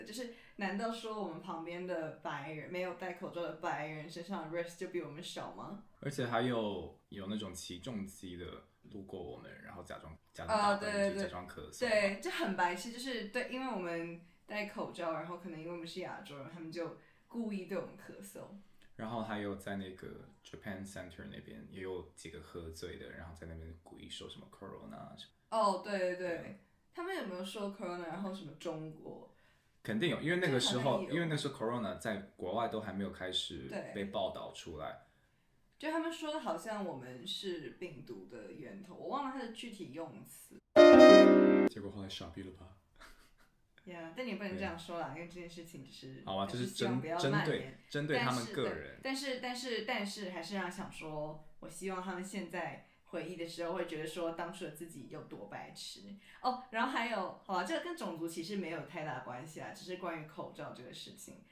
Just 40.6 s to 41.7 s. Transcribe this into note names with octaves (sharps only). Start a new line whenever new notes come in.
D4 F4 D#5
C4 D#4
D#5
G3